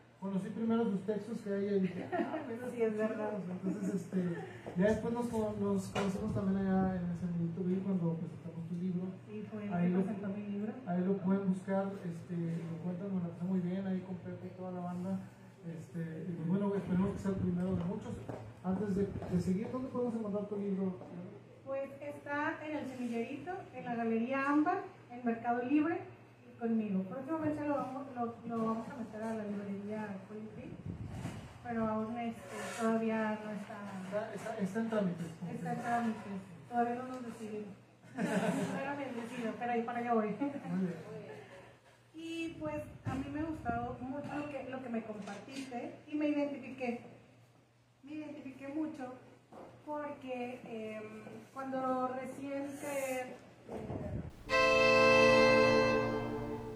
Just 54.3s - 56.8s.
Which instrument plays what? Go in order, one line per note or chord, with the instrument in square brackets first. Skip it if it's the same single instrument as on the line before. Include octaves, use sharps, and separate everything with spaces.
[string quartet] A#2 D3 [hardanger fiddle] C5 E5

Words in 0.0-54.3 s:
Conocí primero sus textos que hay dije, ah, Sí, es verdad. Entonces, este, ya después nos, nos conocimos también allá en ese Benito Bill cuando presentamos tu libro. Fue Ahí lo- presentó mi libro. Ahí lo pueden buscar, este, lo cuentan, me lo pasé muy bien ahí con Pepe y toda la banda. Este, y pues bueno, esperemos que sea el primero de muchos. Antes de, de seguir, ¿dónde podemos encontrar tu libro? Pues está en el semillerito, en la Galería Ámbar, en Mercado Libre y conmigo. Próximamente lo vamos, lo, lo vamos a meter a la librería Colibrí, pero aún este, todavía no está, Está, está, está en trámites. está en trámites. Todavía no nos decidimos. Todavía me decido, pero ahí para allá voy. Muy bien. Y pues a mí me gustó mucho lo que, lo que me compartiste y me identifiqué. Me identifiqué mucho porque eh, cuando recién te, eh,